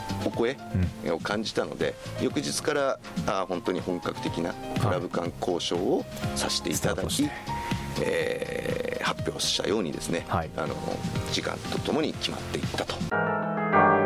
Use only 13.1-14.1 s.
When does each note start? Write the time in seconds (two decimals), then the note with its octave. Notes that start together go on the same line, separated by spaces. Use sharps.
13.11 G#2 E3 A#4
13.26 A4
13.42 A4
13.57 G#4
13.72 G2 D#3 F#3 G4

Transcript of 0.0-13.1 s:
うお声を感じたので、翌日からあ本当に本格的なクラブ間交渉をさせていただき、スタートして。えー発表したようにですね、はい。あの時間とともに決まっていったと